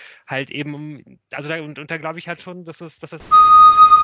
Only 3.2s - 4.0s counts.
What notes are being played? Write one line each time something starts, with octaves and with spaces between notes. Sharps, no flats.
D#6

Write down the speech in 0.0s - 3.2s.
halt eben, also da, und, und da glaube ich halt schon, dass es, dass das